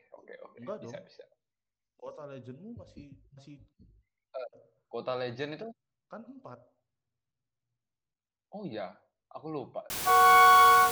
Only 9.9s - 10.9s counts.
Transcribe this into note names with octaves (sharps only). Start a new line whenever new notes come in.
A#4 F#5 C#6